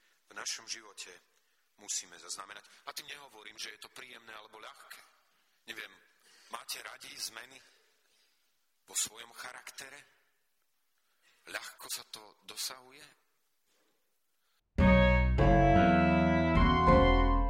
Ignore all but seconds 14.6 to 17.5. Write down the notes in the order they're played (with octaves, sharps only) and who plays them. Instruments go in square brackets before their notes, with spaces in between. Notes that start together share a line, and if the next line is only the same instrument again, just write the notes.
[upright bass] B1 F#3 [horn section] D#4 C#5
[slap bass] F#1 [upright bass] F#3 [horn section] E4 [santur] A4 C#5 F5
[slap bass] E2 [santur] B4 B5
[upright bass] B3 C#4 [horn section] F#4 C6
[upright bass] E1 C#4 [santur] C5 A5 B5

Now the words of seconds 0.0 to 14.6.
v našom živote musíme zaznamenať. A tým nehovorím, že je to príjemné alebo ľahké. Neviem, máte radi zmeny vo svojom charaktere? Ľahko sa to dosahuje?